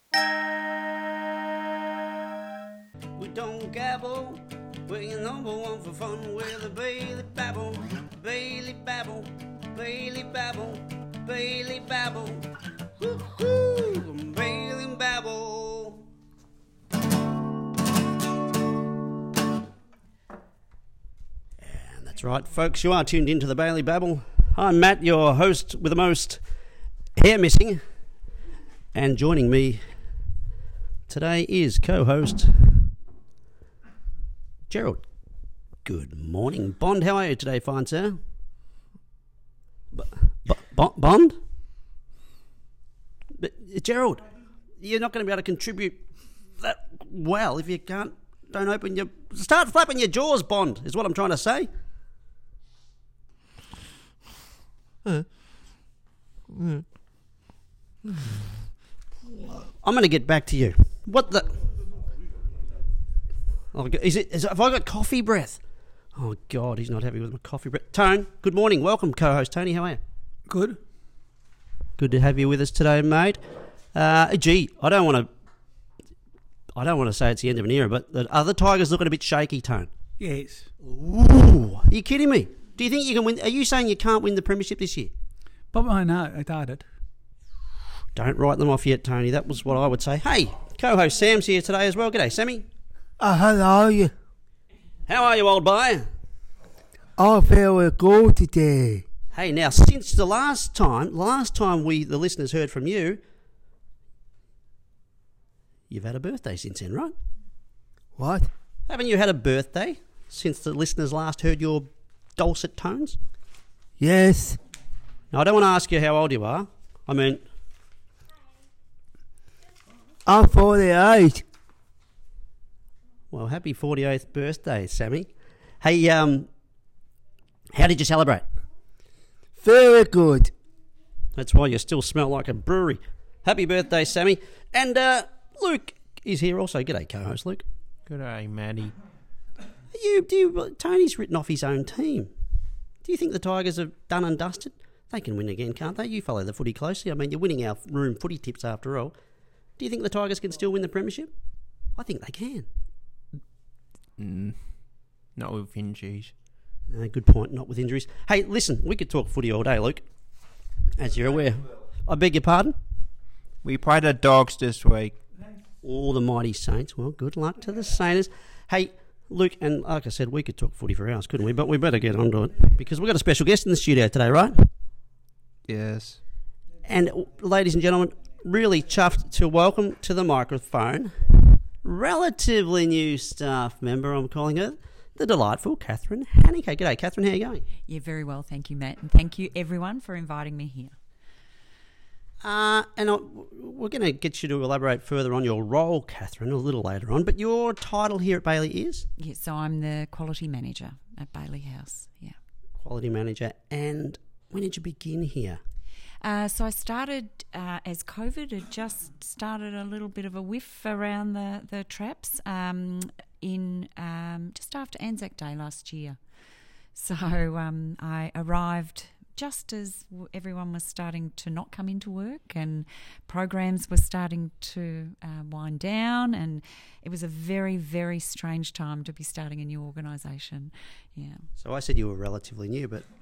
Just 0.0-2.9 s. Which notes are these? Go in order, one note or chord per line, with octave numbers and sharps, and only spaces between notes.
G#3 D#4 G5 E6 G#6 A#6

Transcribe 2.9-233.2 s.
we don't gabble. We're your number one for fun. We're the Bailey Babble, Bailey Babble, Bailey Babble, Bailey Babble. Woo-hoo! Bailey Babble. And that's right, folks. You are tuned into the Bailey Babble. I'm Matt, your host with the most hair missing. And joining me today is co host Gerald. Good morning, Bond. How are you today, fine sir? B- B- Bond? But, Gerald, you're not going to be able to contribute that well if you can't. Don't open your. Start flapping your jaws, Bond, is what I'm trying to say. I'm going to get back to you. What the? Oh, is it? Is, have I got coffee breath? Oh God, he's not happy with my coffee breath. Tone, good morning. Welcome, co-host Tony. How are you? Good. Good to have you with us today, mate. Uh, gee, I don't want to. I don't want to say it's the end of an era, but the other Tigers looking a bit shaky, Tone. Yes. Ooh, are you kidding me? Do you think you can win? Are you saying you can't win the premiership this year? But I know, I doubt it. Don't write them off yet, Tony. That was what I would say. Hey, co-host Sam's here today as well. G'day, Sammy. Oh, hello. you. How are you, old boy? I feel good today. Hey, now since the last time, last time we the listeners heard from you, you've had a birthday since then, right? What? Haven't you had a birthday since the listeners last heard your dulcet tones? Yes. Now, I don't want to ask you how old you are. I mean, I'm 48. well, happy 48th birthday, Sammy. Hey, um, how did you celebrate? Very good. That's why you still smell like a brewery. Happy birthday, Sammy. And uh, Luke is here also. G'day, co-host Luke. Good day, Maddie. You, do you, Tony's written off his own team. Do you think the Tigers are done and dusted? They can win again, can't they? You follow the footy closely. I mean, you're winning our room footy tips after all. Do you think the Tigers can still win the premiership? I think they can. Mm, not with injuries. Uh, good point, not with injuries. Hey, listen, we could talk footy all day, Luke. As you're aware. I beg your pardon? We played the Dogs this week. All the mighty Saints. Well, good luck to the Saints. Hey, Luke, and like I said, we could talk footy for hours, couldn't we? But we better get onto it because we've got a special guest in the studio today, right? Yes. And, ladies and gentlemen, really chuffed to welcome to the microphone relatively new staff member, I'm calling her, the delightful Catherine Haneke. G'day, Catherine, how are you going? Yeah, very well. Thank you, Matt. And thank you, everyone, for inviting me here. Uh, and I, we're going to get you to elaborate further on your role, Catherine, a little later on. But your title here at Bailey is Yeah, so I'm the quality manager at Bailey House. Yeah. Quality Manager. And when did you begin here? Uh, so I started uh, as COVID had just started a little bit of a whiff around the the traps um, in um, just after Anzac Day last year. So um, I arrived just as everyone was starting to not come into work and programs were starting to uh, wind down, and it was a very very strange time to be starting a new organisation. Yeah. So I said you were relatively new, but